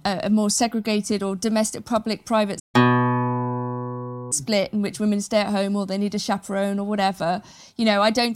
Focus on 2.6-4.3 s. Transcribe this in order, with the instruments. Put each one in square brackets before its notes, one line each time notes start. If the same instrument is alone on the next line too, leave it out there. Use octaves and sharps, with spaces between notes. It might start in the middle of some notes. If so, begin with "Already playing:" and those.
[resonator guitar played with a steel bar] B2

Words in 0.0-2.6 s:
a, a more segregated or domestic public private